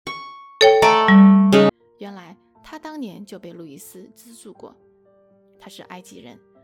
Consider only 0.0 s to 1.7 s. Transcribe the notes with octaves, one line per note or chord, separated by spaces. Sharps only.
C#6
A4 C#5 G5
A3 A4 D5 A#5
G3
C#3 G#3 D#4